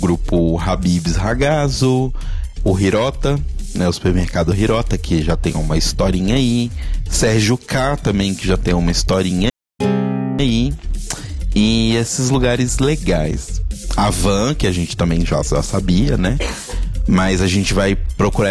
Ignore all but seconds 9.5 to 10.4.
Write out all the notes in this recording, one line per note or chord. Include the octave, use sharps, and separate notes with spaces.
C3 G3 C4 G#4